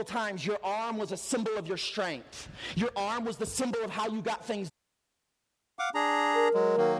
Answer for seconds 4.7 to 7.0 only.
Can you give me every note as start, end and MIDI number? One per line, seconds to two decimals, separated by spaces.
5.79 5.89 77
5.79 5.89 78
5.79 5.89 86
5.95 6.48 62
5.95 6.48 68
5.95 6.48 82
6.35 6.92 70
6.54 6.76 54
6.54 6.76 56
6.77 6.98 51
6.77 6.98 54
6.77 6.98 58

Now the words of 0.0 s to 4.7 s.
times, your arm was a symbol of your strength. Your arm was the symbol of how you got things